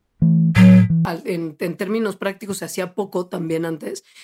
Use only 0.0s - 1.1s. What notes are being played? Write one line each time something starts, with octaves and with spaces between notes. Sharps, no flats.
E3 A3
A2 F#3
E3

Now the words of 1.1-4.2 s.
en, términos prácticos se hacía poco también antes,